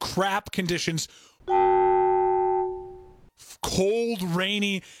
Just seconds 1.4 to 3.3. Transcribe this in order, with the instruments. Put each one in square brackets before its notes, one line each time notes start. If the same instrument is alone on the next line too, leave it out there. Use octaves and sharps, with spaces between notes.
[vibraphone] F#4 G5 A5